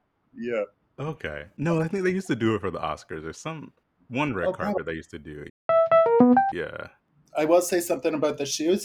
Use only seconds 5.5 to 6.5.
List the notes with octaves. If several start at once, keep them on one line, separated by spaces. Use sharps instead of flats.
E5
E5
A#4
B3
G5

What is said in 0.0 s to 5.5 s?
yeah. Okay. No, I think they used to do it for the Oscars. There's some one red Oh, carpet they used to do it.